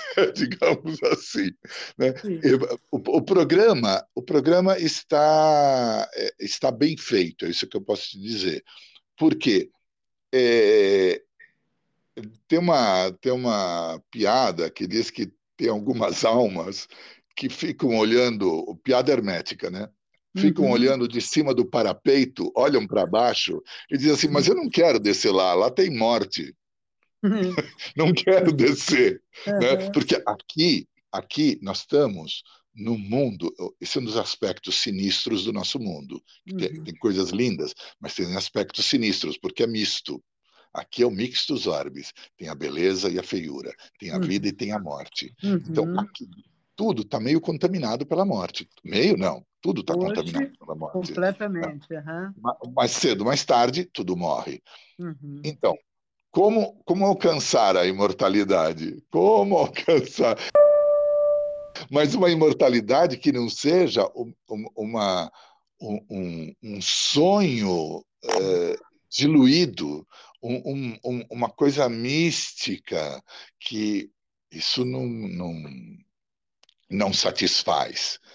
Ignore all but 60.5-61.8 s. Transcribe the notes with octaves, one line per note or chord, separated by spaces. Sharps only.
D5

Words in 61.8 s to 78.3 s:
Mas uma imortalidade que não seja uma, um, um sonho é, diluído, um, um, uma coisa mística que isso não, não, não satisfaz,